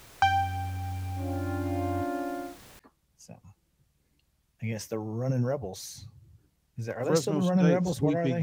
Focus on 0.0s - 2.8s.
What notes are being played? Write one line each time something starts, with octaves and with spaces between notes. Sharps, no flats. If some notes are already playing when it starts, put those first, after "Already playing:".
F#2 G5
C#4 D4 F4